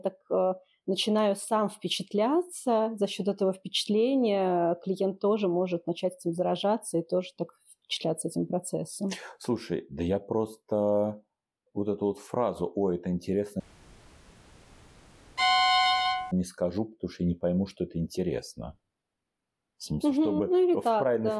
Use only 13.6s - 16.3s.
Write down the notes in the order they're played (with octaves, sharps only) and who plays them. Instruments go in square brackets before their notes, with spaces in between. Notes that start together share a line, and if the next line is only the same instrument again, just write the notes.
[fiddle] F#5 C6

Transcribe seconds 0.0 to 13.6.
так э, начинаю сам впечатляться, за счет этого впечатления клиент тоже может начать этим заражаться и тоже так впечатляться этим процессом. Слушай, да я просто вот эту вот фразу «Ой, это интересно»